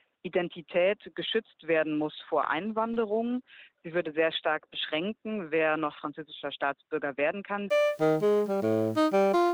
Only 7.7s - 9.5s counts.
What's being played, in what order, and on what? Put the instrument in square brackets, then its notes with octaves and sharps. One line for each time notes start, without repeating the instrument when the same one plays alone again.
[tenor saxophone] D5
D#3
G#3
G3
A2
D#4
G3
F4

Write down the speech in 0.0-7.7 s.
Identität geschützt werden muss vor Einwanderung. Sie würde sehr stark beschränken, wer noch französischer Staatsbürger werden kann.